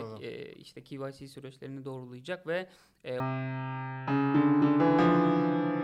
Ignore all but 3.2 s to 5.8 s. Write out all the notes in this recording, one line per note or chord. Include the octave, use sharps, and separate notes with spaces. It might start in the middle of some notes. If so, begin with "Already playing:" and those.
Already playing: C3
C#3
D3
D3
E3
F3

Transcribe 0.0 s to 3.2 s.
Anladım. e, işte KYC süreçlerini doğrulayacak ve e,